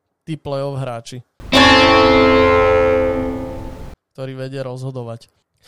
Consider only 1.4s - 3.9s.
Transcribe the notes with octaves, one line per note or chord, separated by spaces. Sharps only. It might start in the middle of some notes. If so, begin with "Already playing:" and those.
F2 A2 C4 C#4 E4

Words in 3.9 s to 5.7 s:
ktorí vedia rozhodovať.